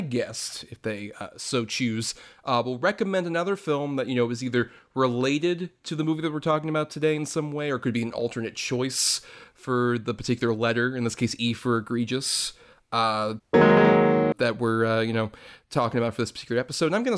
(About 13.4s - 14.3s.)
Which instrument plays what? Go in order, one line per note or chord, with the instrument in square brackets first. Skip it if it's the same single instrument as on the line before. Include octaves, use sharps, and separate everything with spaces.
[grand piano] D#3 A#3 D#4 G#4 [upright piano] F#3
[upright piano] G#3
F#3
G#3
F#3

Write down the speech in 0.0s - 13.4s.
guest, if they uh, so choose, uh, will recommend another film that you know is either related to the movie that we're talking about today in some way, or could be an alternate choice for the particular letter. In this case, E for egregious. Uh,